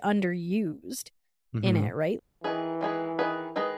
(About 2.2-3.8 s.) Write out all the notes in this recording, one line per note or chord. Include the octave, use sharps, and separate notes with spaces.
D#3 E3 G#3 D#4 G#4 B4
D#3 G#3 D#4 G#4 B4
D#3 G#3 D#4 G#4 B4
D#3 G#3 D#4 G#4 B4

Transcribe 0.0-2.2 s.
underused in Mhm. it, right?